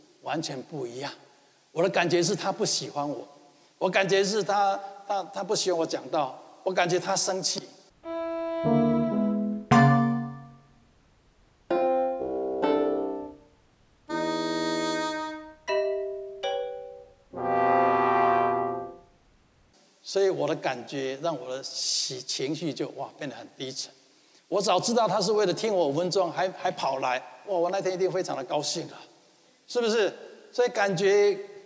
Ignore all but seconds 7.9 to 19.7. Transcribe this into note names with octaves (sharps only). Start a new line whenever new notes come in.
E4
D#2 D3 A#3
G#3 B3
C#3 A#3 F#5 C6 D6 A6
C4 F4
C2
D4 A4
E2 D#4
G4 D#5 E5 B5 B6
B4 C#5 G5 F#7
F2 B2 F3 C4 G4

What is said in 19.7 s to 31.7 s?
所以我的感觉让我的情情绪就哇变得很低沉。我早知道他是为了听我五分钟，还还跑来，哇！我那天一定非常的高兴啊，是不是？所以感觉